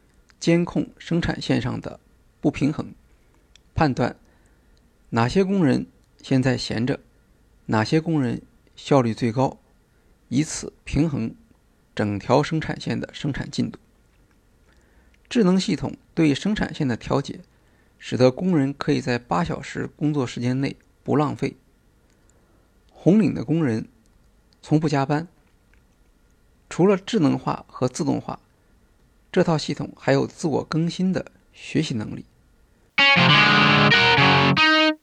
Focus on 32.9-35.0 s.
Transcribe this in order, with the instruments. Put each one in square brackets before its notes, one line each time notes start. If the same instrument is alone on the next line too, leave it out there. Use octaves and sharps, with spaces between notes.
[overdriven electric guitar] C#4
F2 C3
D3 G#3
A#4 F#5
C#3 F#3
D#4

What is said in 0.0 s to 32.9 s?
监控生产线上的不平衡，判断哪些工人现在闲着，哪些工人效率最高，以此平衡整条生产线的生产进度。智能系统对生产线的调节。使得工人可以在八小时工作时间内不浪费。红岭的工人从不加班。除了智能化和自动化，这套系统还有自我更新的学习能力。